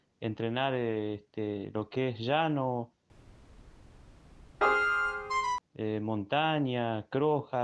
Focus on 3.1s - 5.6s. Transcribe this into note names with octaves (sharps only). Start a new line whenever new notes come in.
G4 G#4 C5 F6
C6
B5